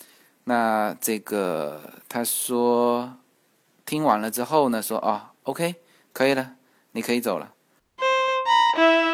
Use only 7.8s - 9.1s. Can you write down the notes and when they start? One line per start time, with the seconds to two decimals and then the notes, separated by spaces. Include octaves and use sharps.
8.00 C5
8.47 A#5 B5
8.76 E4 E5